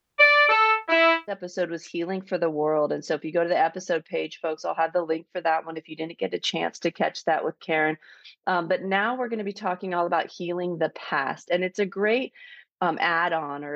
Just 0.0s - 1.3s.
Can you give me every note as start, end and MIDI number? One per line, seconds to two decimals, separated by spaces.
0.18 0.47 74
0.49 0.73 69
0.88 1.13 64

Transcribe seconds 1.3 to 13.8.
episode was Healing for the World. And so if you go to the episode page, folks, I'll have the link for that one if you didn't get a chance to catch that with Karen. Um, but now we're going to be talking all about healing the past. And it's a great um, add on or